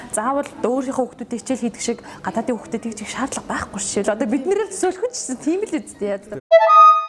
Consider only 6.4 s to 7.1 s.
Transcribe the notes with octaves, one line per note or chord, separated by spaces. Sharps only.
E5
A5
D#6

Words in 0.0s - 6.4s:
заавал өөрийнхөө хүүхдүүдийг хичээл хийдэг шиг гадаадын хүүхдүүдийг чиг шаардлага байхгүй шүү дээ. Одоо бид нэрээр төсөөлөх ч гэсэн тийм л үстэй.